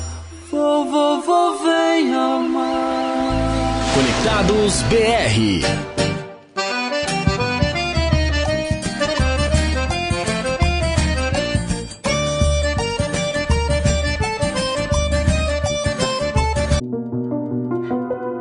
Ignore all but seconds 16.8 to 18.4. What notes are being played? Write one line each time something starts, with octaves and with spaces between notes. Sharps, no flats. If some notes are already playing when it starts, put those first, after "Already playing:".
Already playing: B2 A#3 D4
A#3
B2
D4
B2
F4
B3
B4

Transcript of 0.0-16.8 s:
Vovô, vou, vem ao mar. Conectados BR.